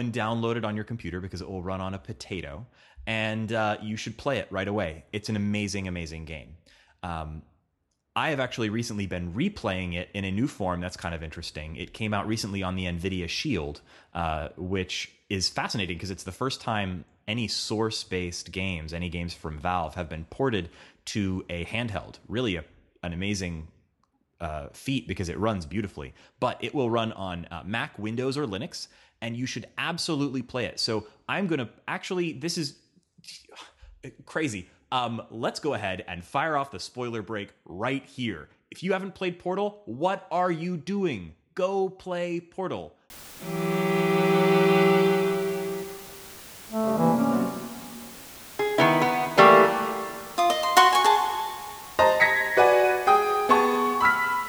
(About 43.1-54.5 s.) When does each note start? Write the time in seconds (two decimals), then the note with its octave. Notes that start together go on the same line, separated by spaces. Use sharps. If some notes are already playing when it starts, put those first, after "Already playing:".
43.45 E3 F#3 G4
46.69 A3
46.83 G2 C#3
46.98 C3 E3 A#3
47.17 C#4 D6 F6
47.31 F#3 B3 C4
48.59 G#4
48.78 D#3 B3 E4
49.02 B3
49.37 E3 G3 A3 A#3
50.38 F4 D#6
50.50 D#5
50.63 C6
50.77 F#4 F#5 C6 C#6
50.93 G#5 C#6
51.04 G#4 A5
51.99 C5 D#5 A5 A#5
52.20 G#6 A#6 B6 C#7
52.57 F#4 B4 D5 F#5 G#5
53.07 G#4 G5 D#6
53.49 B3 G#4 A5 C#6
54.01 B5 E6 F6 B6